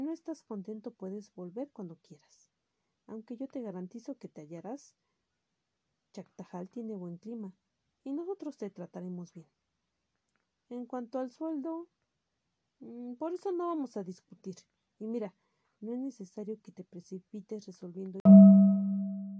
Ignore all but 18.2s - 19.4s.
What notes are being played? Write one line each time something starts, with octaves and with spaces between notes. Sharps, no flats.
G3